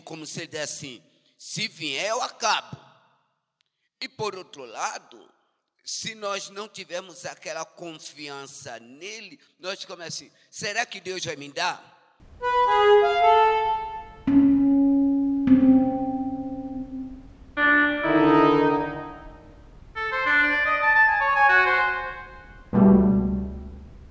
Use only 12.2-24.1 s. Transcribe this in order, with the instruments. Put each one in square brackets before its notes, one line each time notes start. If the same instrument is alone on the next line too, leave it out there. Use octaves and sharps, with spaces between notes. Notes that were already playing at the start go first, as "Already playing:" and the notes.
[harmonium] B4
G#4
F5
A4
[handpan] C#4
C4
[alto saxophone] D4
[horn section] D3 D#3 D#4 [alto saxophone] E4
[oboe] A4
C5
D4
D5
D#5
A5
A5
G#5
C#5
G#5
F#4
C5
[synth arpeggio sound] C#2 B2 G3 A3